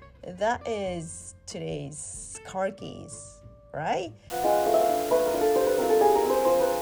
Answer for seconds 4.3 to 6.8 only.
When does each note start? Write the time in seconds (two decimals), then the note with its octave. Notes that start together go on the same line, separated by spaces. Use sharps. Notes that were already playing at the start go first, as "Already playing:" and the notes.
Already playing: F3 B4 F#5
4.44 G#3 C#4 F4
4.66 A3 F5
4.74 E5
4.82 F5
4.88 D4 F4
5.11 A3 B4
5.26 A#4
5.33 D4 F4
5.41 A4
5.55 G3 C5
5.66 B4
5.78 C4 F4 A#4
5.90 A4
6.00 G3 G#4
6.15 A#4
6.23 C4 F4
6.30 C5
6.45 F3 C5
6.60 B4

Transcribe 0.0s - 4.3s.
That is today's car keys, right?